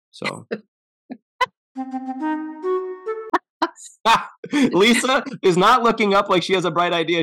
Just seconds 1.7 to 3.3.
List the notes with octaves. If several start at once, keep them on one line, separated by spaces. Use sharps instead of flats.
C4
C4
C4
D#4
F#4
A4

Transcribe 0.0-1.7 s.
So